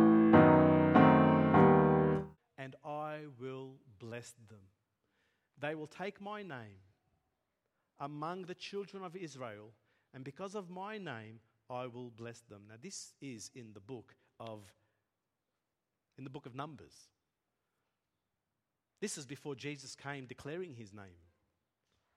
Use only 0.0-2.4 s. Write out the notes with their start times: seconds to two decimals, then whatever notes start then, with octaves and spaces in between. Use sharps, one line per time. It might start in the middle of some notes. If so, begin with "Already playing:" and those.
Already playing: A1 A2 E3
0.33 F#2 D#3 F#3 B3 D#4
0.94 F#2 D#3 A3 C4 F#4
1.54 D#2 D#3 G3 B3